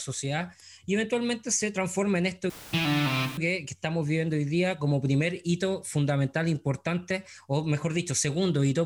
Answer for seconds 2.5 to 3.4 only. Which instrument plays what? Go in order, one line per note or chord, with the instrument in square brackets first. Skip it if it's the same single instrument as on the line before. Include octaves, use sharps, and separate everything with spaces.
[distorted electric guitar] E3
D3
C3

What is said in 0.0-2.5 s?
sociedad y eventualmente se transforma en esto